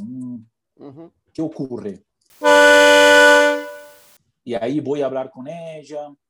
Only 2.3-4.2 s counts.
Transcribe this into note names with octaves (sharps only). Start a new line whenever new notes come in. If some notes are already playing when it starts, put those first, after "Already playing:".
D4 B4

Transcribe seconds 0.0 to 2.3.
Mm, ¿Qué ocurre?